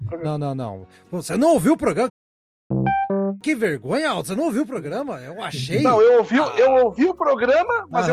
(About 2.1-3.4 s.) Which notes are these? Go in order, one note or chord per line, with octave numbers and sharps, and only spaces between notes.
C2
G5
G3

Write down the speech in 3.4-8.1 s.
Que vergonha, Aldo. Você não ouviu o programa? Eu achei. Não, eu ouvi, ah. eu ouvi o programa, mas Aham.